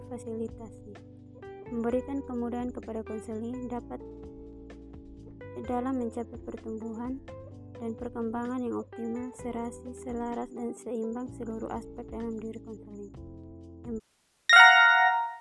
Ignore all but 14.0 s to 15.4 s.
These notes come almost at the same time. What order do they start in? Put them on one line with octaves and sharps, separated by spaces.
A#6 F5 F#5 A#5